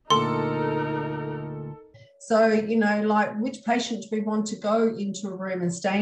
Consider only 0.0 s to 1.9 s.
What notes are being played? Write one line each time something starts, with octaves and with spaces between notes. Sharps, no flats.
D2 A#2 D#4 A4 A#4 C6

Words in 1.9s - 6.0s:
So, you know, like which patients we want to go into a room and stay